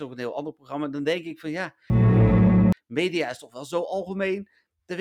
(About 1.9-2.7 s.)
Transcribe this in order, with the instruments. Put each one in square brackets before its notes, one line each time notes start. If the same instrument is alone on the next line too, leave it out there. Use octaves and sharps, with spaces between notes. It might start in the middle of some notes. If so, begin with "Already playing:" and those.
Already playing: [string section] A#1 A2 F#3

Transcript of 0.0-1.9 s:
over een heel ander programma. Dan denk ik van ja,